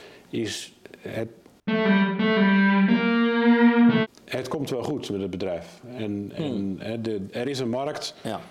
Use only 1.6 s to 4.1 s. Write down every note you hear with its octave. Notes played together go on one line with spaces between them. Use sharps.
A3
G3
A3
G3
A#3
A3